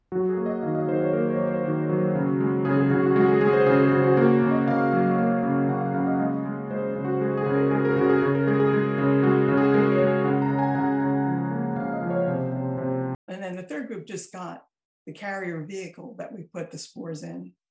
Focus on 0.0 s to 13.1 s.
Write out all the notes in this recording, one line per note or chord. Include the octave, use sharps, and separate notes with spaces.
F#3 F#4
G#4
A#3
D#5
D#3 F5
D#5
D#3 C5
C#5
A#3 A#4
C#5
F#3
C5
D#3 F#4
F#3
C#3
G#3
C#3 G#4
G#4
C#3 F#4
F#4
G#3 F#4
G#4
G#3 G#4
C5
C#3 G#4
G#4
C#3 F#4
F#4
A#3 F#4
C#3
D#5
C#3 F5
F#3
A#3
C#3
C#3 F#5
F5
C#3 F5
D#5
G#3 D#5
G#3
G#3 C5
C#3
F#4
G#3 G#4
G#4
C#3
A#4
G#3 G#4
A#4
C#3 F#4
G#4
C#3
A#4
G#3 G#4
G#4
G#3
C#3
G#3 F#4
C#3
G#4
G#3 A#4
C#5
G#3
C#3 F#5
A#5
C#3
G#5
C#3 F#5
C#3
F3
A#3
C#3 F5
D#5
F3
C#5
C3 C5
C3
C3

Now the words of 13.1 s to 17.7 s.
And then the third group just got the carrier vehicle that we put the spores in